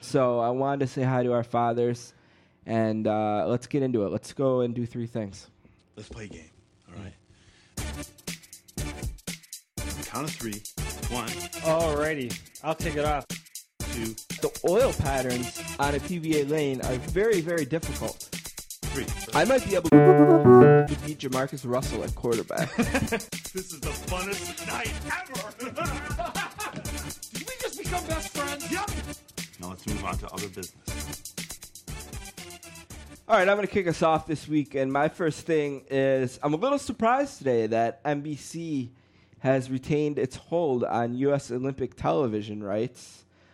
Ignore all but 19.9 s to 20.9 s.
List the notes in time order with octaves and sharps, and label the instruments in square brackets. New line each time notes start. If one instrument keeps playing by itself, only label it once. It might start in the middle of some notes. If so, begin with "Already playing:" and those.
[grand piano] D3 [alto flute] D4
[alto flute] F#4
D4
F#4
E4
[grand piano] B2 [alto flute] F#4
[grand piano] D3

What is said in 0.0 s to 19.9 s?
so I wanted to say hi to our fathers, and uh, let's get into it. Let's go and do three things. Let's play a game. All right. Count of three. One, Alrighty, I'll take it off. two, The oil patterns on a PBA lane are very, very difficult. three. I might be able